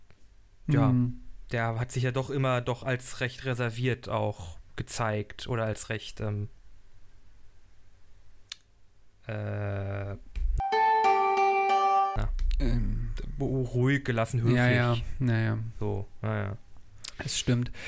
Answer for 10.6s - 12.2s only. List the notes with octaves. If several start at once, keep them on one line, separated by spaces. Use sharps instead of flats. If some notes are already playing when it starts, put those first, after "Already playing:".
Already playing: G5
A4
G4
G4
D5 G5